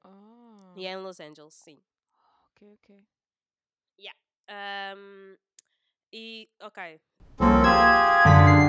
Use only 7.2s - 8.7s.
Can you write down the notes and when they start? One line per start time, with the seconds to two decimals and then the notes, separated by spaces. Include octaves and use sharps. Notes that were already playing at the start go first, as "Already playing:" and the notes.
7.40 C2 F3 A#3 C4 C#4 A4
7.64 F4 G4 G#4 E6 G#6
8.25 F#2 D3 B6
8.47 C7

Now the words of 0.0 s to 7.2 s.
Ah, E é em Los Angeles, sim. ok, ok. Um, e, ok,